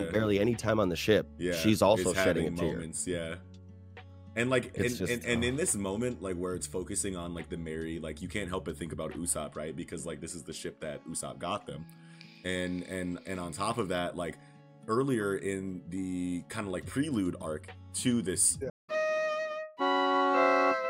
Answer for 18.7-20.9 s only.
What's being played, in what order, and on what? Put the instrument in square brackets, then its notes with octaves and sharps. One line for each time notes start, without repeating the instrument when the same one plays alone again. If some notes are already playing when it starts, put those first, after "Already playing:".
[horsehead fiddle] D#5
[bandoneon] C#4 F#4 [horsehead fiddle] B5
[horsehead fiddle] C5 E5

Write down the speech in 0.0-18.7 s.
yeah. barely any time on the ship Yeah, she's also shedding a having tear. Yeah, and like, and, just- and, and in this moment, like where it's focusing on like the Merry, like you can't help but think about Usopp, right? Because like this is the ship that Usopp got them, and and and on top of that, like earlier in the kind of like prelude arc to this Yeah.